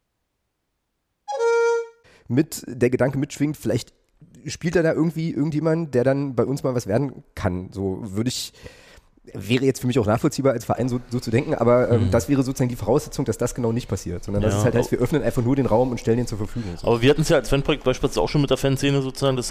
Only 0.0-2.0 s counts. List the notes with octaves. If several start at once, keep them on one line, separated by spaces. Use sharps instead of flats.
G#5
C#5
A#4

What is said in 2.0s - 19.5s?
mit der Gedanke mitschwingt, vielleicht spielt er da irgendwie irgendjemand, der dann bei uns mal was werden kann. So würde ich, wäre jetzt für mich auch nachvollziehbar als Verein so, so zu denken, aber ähm, mhm. das wäre sozusagen die Voraussetzung, dass das genau nicht passiert, sondern ja. dass es halt heißt, wir öffnen einfach nur den Raum und stellen den zur Verfügung. So. Aber wir hatten es ja als Fanprojekt beispielsweise auch schon mit der Fanszene sozusagen, dass